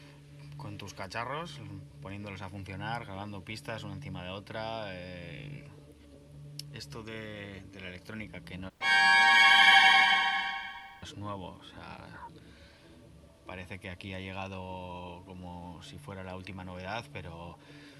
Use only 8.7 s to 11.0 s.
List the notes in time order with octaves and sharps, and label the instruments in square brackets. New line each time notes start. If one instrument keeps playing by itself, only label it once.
[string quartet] G5 A#5 C#6 G6 G#6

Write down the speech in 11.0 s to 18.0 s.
es nuevo, o sea, parece que aquí ha llegado como si fuera la última novedad, pero